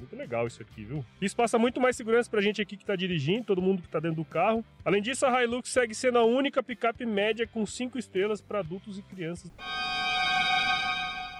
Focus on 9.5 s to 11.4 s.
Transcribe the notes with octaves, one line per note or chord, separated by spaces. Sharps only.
F#5 G5 C#6 D#6 G6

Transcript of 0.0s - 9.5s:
muito legal isso aqui, viu? Isso passa muito mais segurança pra gente aqui que tá dirigindo, todo mundo que tá dentro do carro. Além disso, a Hilux segue sendo a única picape média com 5 estrelas para adultos e crianças